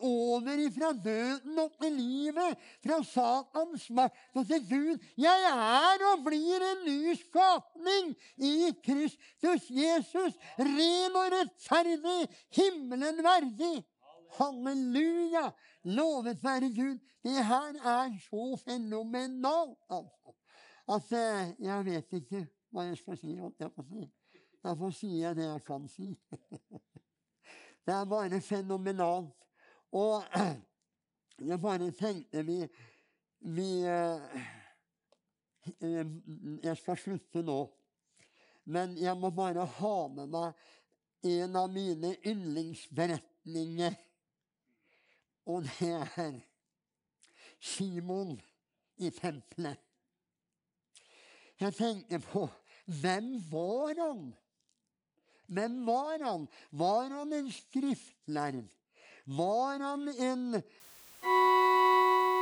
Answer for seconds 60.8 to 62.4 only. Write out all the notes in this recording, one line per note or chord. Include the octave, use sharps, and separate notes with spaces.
F#4 B5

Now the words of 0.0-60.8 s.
over fra døden opp til livet, fra Satans makt og til Gud. Jeg er og blir en ny skapning i Kristus Jesus. Ren og rettferdig, himmelen verdig. Halleluja! Lovet være Gud. Det her er så fenomenalt, altså. At eh, jeg vet ikke hva jeg skal si. Jeg si. Derfor sier jeg det jeg kan si. Det er bare fenomenalt. Og jeg bare tenkte vi, vi eh, eh, Jeg skal slutte nå. Men jeg må bare ha med meg en av mine yndlingsberetninger. Og det er Simon i tempelet. Jeg tenker på hvem var han? Hvem var han? Var han en skriftlærd? Var han en,